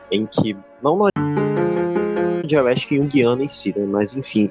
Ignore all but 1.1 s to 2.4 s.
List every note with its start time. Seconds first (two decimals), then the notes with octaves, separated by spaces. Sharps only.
1.16 D3
1.37 G#3
1.56 F3
1.76 F3
1.95 G#3
2.16 F3